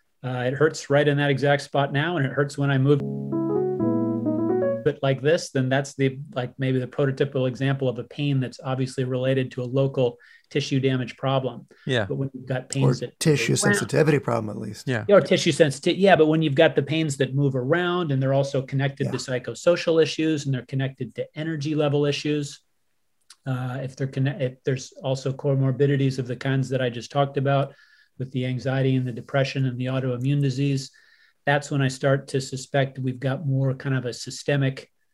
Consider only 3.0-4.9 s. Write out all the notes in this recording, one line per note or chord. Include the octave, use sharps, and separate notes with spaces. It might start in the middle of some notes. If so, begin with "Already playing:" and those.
Already playing: C#3 G#3 B3
E4
G#4
F#4
A#2 G#3 B3 E4
D#4
E4
F#4
C#5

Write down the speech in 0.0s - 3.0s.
uh, it hurts right in that exact spot now and it hurts when i move